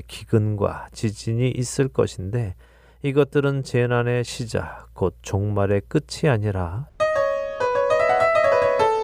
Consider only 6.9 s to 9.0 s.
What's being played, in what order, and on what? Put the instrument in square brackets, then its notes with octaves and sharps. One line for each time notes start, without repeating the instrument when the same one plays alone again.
[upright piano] D#5
C#5
B4
C#5
D#5
E5
F#5
E5
D#5
C#5
B4
C#5
A4